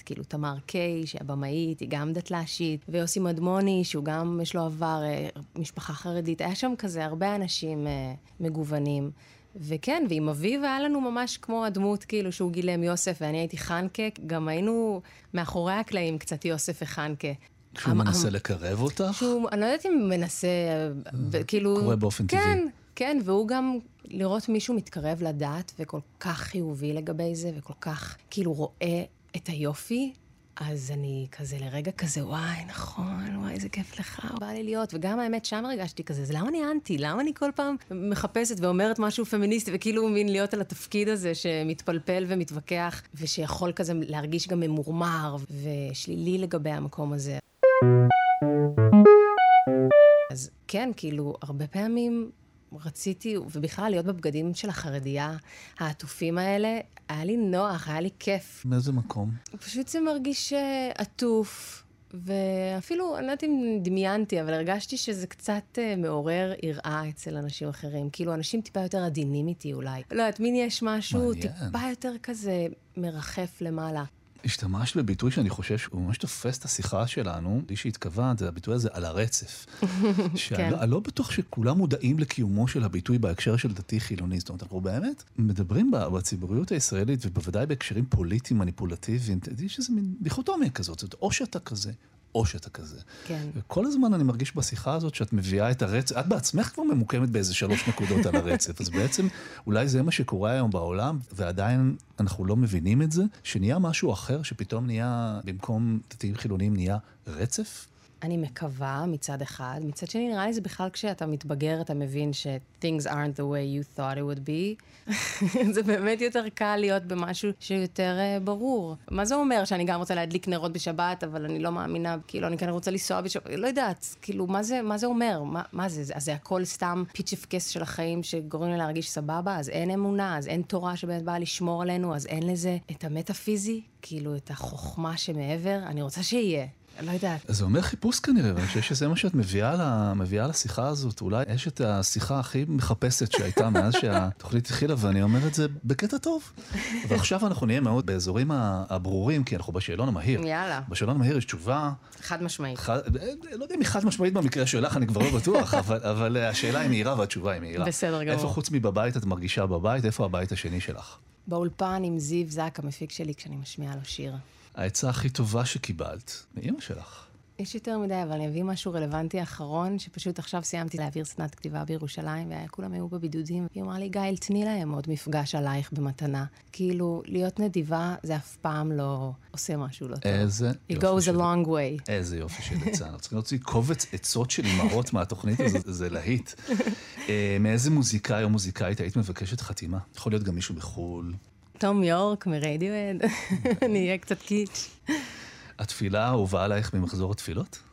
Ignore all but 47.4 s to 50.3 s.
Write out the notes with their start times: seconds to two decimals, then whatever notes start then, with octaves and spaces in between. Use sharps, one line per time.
47.63 C5
47.82 B2
48.10 F#5
48.42 D3
48.77 A2
48.92 G#3
49.05 G#4
49.37 F#5
49.67 C3
49.91 D5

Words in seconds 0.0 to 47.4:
כאילו, תמר קיי, שהבמאית, היא גם דתל"שית, ויוסי מדמוני, שהוא גם, יש לו עבר, אה, משפחה חרדית. היה שם כזה הרבה אנשים אה, מגוונים. וכן, ועם אביב היה לנו ממש כמו הדמות, כאילו, שהוא גילם יוסף ואני הייתי חנקה, גם היינו מאחורי הקלעים קצת יוסף וחנקה. כשהוא המ- מנסה לקרב אותך? שהוא, אני לא יודעת אם מנסה, ב- כאילו... קורה באופן טבעי. כן, כן, והוא גם לראות מישהו מתקרב לדת וכל כך חיובי לגבי זה, וכל כך כאילו רואה את היופי, אז אני כזה לרגע כזה, וואי, נכון, וואי, איזה כיף לך, בא לי להיות. וגם האמת, שם הרגשתי כזה, אז למה אני אנטי? למה אני כל פעם מחפשת ואומרת משהו פמיניסטי, וכאילו מין להיות על התפקיד הזה שמתפלפל ומתווכח, ושיכול כזה להרגיש גם ממורמר ושלילי לגבי המקום הזה.